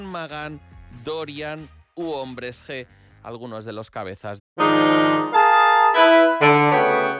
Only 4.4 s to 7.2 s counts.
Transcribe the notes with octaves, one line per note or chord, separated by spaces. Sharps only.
G#2 D#3 F3 G#3 D4 D#4
G#4 A#4 F5 A5
E4 B4
D3
C#3 A3 B3 F#4 C#5 G5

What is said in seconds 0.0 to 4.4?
Magán, Dorian u Hombres G, algunos de los cabezas